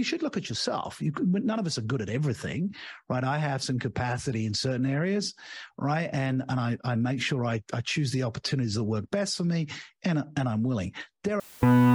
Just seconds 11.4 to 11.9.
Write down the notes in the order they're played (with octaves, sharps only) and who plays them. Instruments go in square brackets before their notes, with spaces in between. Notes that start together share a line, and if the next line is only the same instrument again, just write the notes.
[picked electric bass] B2 [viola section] B3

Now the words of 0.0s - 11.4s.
you should look at yourself. You, none of us are good at everything, right? I have some capacity in certain areas, right? And and I, I make sure I, I choose the opportunities that work best for me, and and I'm willing. There